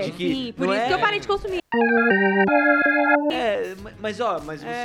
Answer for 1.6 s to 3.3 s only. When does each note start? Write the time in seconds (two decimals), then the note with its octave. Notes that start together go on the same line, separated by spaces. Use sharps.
1.72 A#3 A#5
1.81 G#5
1.89 G5
1.97 F5 G#5
2.10 G3 G5 A#5
2.47 D4 F5 G#5
2.86 D4